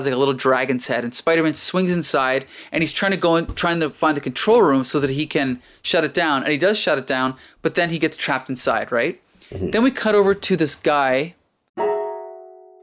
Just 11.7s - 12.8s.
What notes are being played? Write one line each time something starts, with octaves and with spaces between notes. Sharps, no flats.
F#4 G#4 E5 A#5